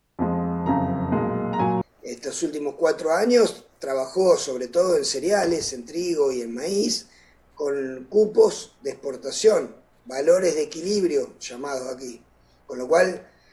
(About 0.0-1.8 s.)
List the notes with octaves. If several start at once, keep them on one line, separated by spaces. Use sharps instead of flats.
F2 F3 G#3
F#1 F2 C#3 A#5
B1 A#2 G#3
A#5
A#2 F#3 G#5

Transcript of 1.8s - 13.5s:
estos últimos cuatro años, trabajó sobre todo en cereales, en trigo y en maíz, con cupos de exportación, valores de equilibrio llamados aquí. Con lo cual,